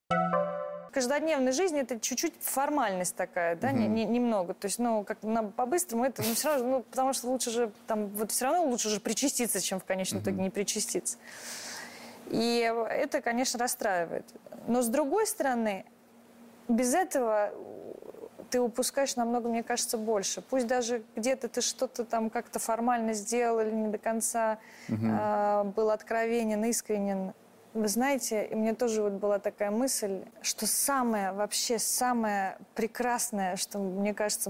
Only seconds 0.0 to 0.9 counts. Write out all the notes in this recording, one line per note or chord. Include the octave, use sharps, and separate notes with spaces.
F3 E5 F#5
C5 D5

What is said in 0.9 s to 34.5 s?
каждодневной жизни это чуть-чуть формальность такая, да, угу. не, не, немного. То есть, ну, как на, по-быстрому это, ну, все равно, ну, потому что лучше же, там, вот все равно лучше же причаститься, чем в конечном угу. итоге не причаститься. И это, конечно, расстраивает. Но с другой стороны, без этого ты упускаешь намного, мне кажется, больше. Пусть даже где-то ты что-то там как-то формально сделал или не до конца угу. э, был откровенен, искренен. Вы знаете, мне тоже вот была такая мысль, что самое, вообще самое прекрасное, что, мне кажется,